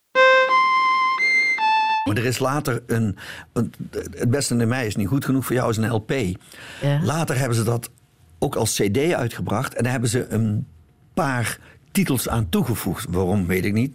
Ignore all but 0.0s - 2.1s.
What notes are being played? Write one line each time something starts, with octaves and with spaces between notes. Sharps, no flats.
C5
C6
C7
A5